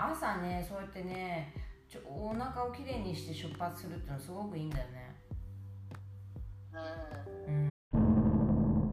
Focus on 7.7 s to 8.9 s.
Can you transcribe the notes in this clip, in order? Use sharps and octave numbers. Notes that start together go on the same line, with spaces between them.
E1 D#2 G#2 A3